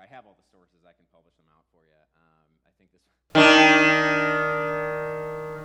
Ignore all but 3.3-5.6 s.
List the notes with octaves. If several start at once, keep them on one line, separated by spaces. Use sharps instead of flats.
D#3 D4